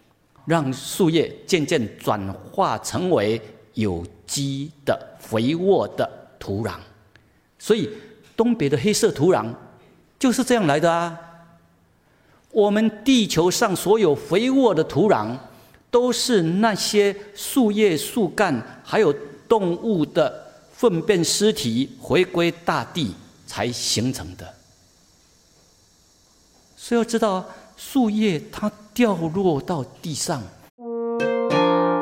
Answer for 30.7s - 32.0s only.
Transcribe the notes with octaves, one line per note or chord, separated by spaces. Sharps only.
A#3
C5
F3 D4 A#4 G#5